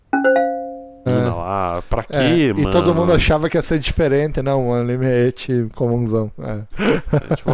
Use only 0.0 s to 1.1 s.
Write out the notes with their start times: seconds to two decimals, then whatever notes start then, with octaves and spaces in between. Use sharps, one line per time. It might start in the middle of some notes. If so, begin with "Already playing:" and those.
0.13 C#4
0.24 C5
0.36 F5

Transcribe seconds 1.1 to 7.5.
menina lá. Pra quê, é. mano? E todo mundo achava que ia ser diferente, não, mano. Anime é eti comunzão. É. é. tipo,